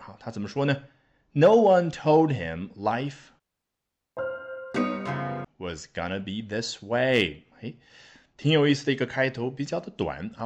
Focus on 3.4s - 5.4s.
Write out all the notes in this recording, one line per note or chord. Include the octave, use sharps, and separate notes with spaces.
C5 F6
G3 B3 D4 D#4 C#5 C#7
F#2 C#3 F3